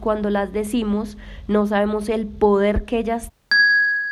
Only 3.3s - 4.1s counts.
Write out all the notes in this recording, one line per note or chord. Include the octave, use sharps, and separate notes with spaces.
G#6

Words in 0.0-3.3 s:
cuando las decimos no sabemos el poder que ellas